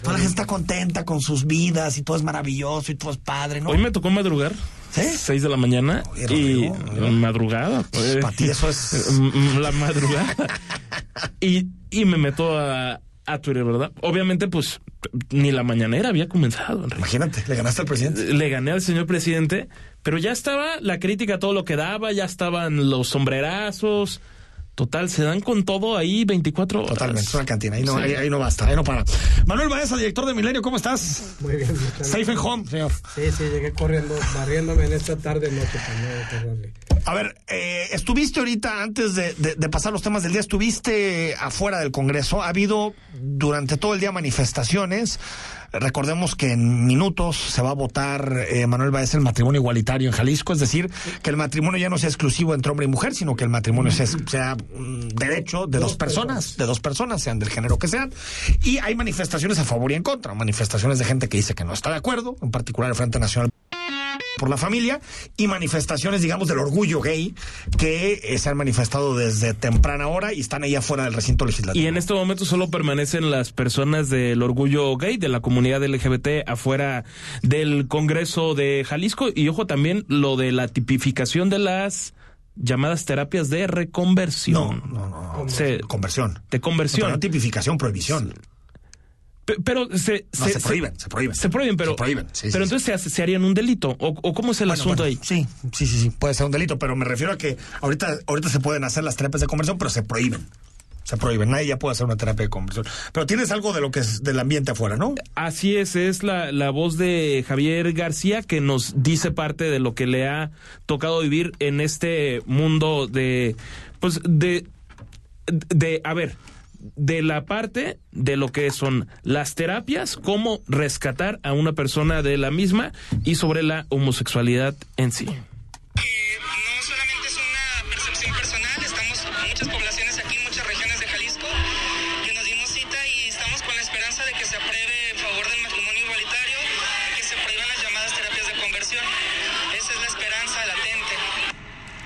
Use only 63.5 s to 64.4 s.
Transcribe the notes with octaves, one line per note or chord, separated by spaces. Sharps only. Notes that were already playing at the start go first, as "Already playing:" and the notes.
F4
C#4
B4